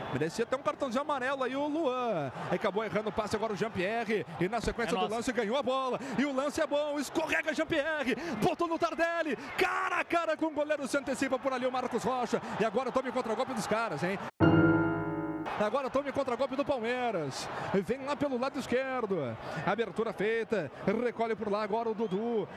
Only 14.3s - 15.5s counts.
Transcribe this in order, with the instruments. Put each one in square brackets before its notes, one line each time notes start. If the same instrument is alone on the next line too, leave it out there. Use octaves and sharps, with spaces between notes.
[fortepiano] G#1 E3 F6